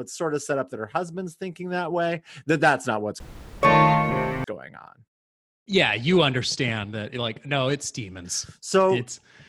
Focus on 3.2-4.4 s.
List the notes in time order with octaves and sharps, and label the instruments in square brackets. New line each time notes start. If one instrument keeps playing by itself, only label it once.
[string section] D#3 F4 [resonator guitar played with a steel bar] A3 C#5
[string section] C3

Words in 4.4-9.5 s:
going on Yeah, you understand that. Like, no, it's demons. so It's